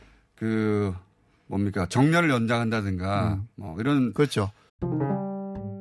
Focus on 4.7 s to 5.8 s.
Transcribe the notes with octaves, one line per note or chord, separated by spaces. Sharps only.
C3 F3
D#3
C#3
G3
G#2